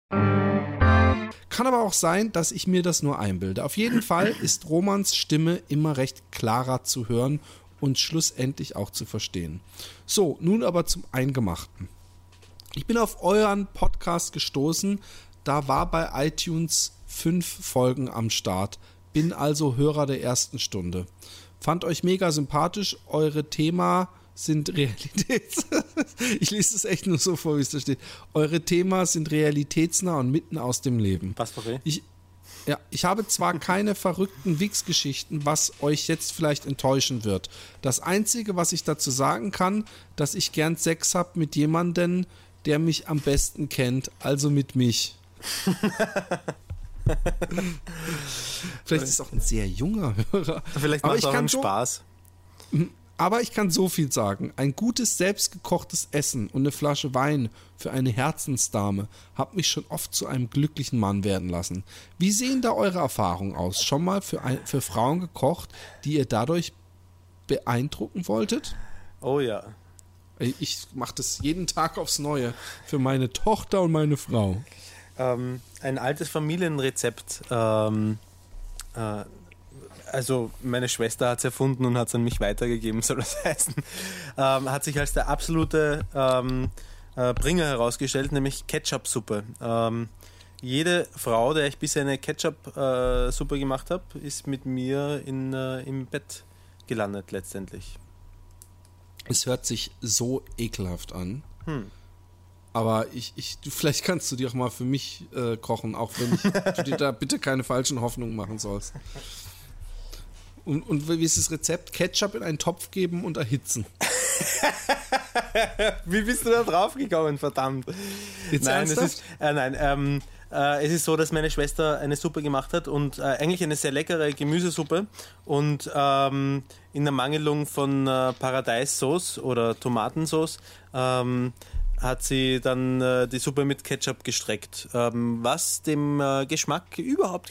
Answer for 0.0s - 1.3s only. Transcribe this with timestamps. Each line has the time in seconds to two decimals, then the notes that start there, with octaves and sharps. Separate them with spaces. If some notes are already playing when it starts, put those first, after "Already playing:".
0.12 G#2 D3 G3
0.81 F2 A3 C4 F4 G4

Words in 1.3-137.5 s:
Kann aber auch sein, dass ich mir das nur einbilde. Auf jeden Fall ist Romans Stimme immer recht klarer zu hören und schlussendlich auch zu verstehen. So, nun aber zum Eingemachten. Ich bin auf euren Podcast gestoßen, da war bei iTunes fünf Folgen am Start, bin also Hörer der ersten Stunde. Fand euch mega sympathisch, eure Thema sind Realitäts. ich lese es echt nur so vor, wie es da steht. Eure Themen sind realitätsnah und mitten aus dem Leben. Was okay. Ich, ja, ich habe zwar keine verrückten Wix-Geschichten, was euch jetzt vielleicht enttäuschen wird. Das Einzige, was ich dazu sagen kann, dass ich gern Sex habe mit jemandem, der mich am besten kennt, also mit mich. vielleicht ist es auch ein sehr junger Hörer. Vielleicht macht es auch einen Spaß. Aber ich kann so viel sagen. Ein gutes selbstgekochtes Essen und eine Flasche Wein für eine Herzensdame hat mich schon oft zu einem glücklichen Mann werden lassen. Wie sehen da eure Erfahrungen aus? Schon mal für, ein, für Frauen gekocht, die ihr dadurch beeindrucken wolltet? Oh ja. Ich mache das jeden Tag aufs Neue für meine Tochter und meine Frau. Ähm, ein altes Familienrezept. Ähm, äh, also meine Schwester hat es erfunden und hat es an mich weitergegeben, soll das heißen, ähm, hat sich als der absolute ähm, äh, Bringer herausgestellt, nämlich Ketchup-Suppe. Ähm, jede Frau, der ich bisher eine Ketchup-Suppe äh, gemacht habe, ist mit mir in, äh, im Bett gelandet letztendlich. Es hört sich so ekelhaft an. Hm. Aber ich, ich, du, vielleicht kannst du dir auch mal für mich äh, kochen, auch wenn ich, du dir da bitte keine falschen Hoffnungen machen sollst. Und, und wie ist das Rezept? Ketchup in einen Topf geben und erhitzen. wie bist du da drauf gekommen, verdammt? Jetzt nein, es ist, äh, nein ähm, äh, es ist so, dass meine Schwester eine Suppe gemacht hat und äh, eigentlich eine sehr leckere Gemüsesuppe und ähm, in der Mangelung von äh, Paradeissauce oder Tomatensauce ähm, hat sie dann äh, die Suppe mit Ketchup gestreckt, ähm, was dem äh, Geschmack überhaupt